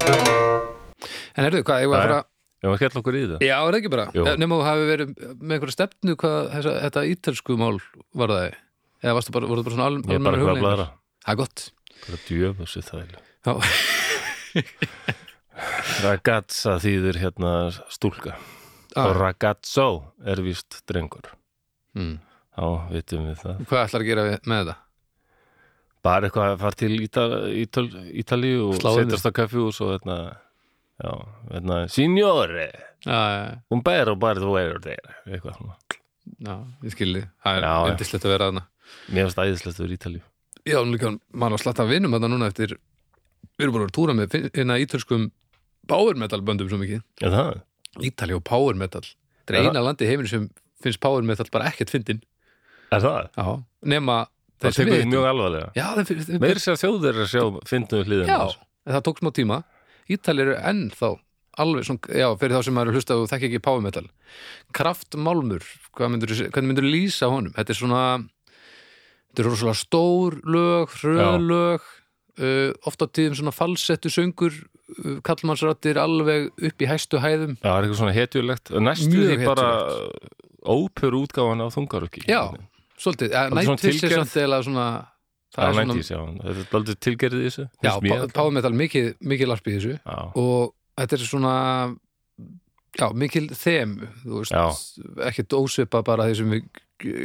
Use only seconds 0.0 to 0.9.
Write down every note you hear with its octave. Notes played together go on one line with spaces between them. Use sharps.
E3
C#3
D#3
B3
A#2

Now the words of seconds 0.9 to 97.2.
En erðu, hvað, ég var að fara Ég var skell okkur í það Já, er það ekki bara? Jú. Nefnum þú hafi verið með einhverja stefnu hvað þessa, þetta ítölsku mál var það eða varstu bara, voru það bara svona al, Ég er bara eitthvað að blæra Það er gott. Bara djöfussi það Já, Ragazza þýðir hérna stúlka. Og ah, ragazzo er víst drengur. Mm. þá vitum við það. Hvað ætlar að gera með þetta? Bara eitthvað að fara til Ítal, Ítal, Ítalíu og setjast á kaffjús og hérna já, hérna, signore Já, já, un bero bar þú er þeir eitthvað svona. Já, ég skilði Það er Já, já. yndislegt að vera þarna. Mér finnst æðislegt fyrir Ítalíu. Já, nú líka, maður á slatta vinum þarna núna eftir við erum búin að túra með hérna ítölskum power metal böndum svo mikið. Það? Ítali og power metal. Þetta er Já. eina landi í heiminu sem finnst power metal bara ekkert fyndin. Er það? já, nema Það þeir því mjög alvarlega. Þeir, þeir, Meir sér þjóðir að sjá fyndum við hliðina já, það tók smá tíma. Ítali eru enn þá alveg svona, já, fyrir þá sem maður er að hlusta og þekki ekki power metal. Kraftmálmur, myndur, hvernig myndur lýsa honum, þetta er svona þetta er rosalega stór lög hröð lög uh, oft á tíðum svona falsettu söngur uh, kallmannsrættir alveg upp í hæstu hæðum. Já, það er eitthvað svona hetjulegt. Næstu því bara óper útgáfan á þungaröki já, svolítið, er nættis er eða svona Það er 90s, já. Þetta er aldrei tilgerðið í þessu já, finnst mér. power metal mikið, mikið larp í þessu. Já, og þetta er svona já, mikil þeim þú veist, ekkert ósvipa bara því sem við